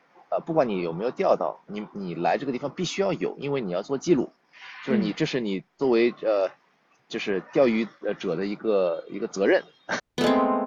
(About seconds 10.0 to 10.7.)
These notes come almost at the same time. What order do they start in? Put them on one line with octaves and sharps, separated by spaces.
B3 A3 G#3 C4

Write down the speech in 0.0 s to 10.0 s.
呃，不管你有没有钓到，你你来这个地方必须要有，因为你要做记录，就是你这是你作为呃，就是钓鱼呃者的一个一个责任，